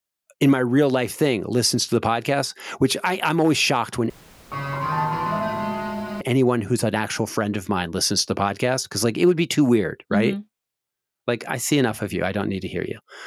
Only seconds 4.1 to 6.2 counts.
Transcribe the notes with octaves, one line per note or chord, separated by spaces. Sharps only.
C#3 C#6
C6
D#3
A5
E3 C6
G#3
E5
A3
G#3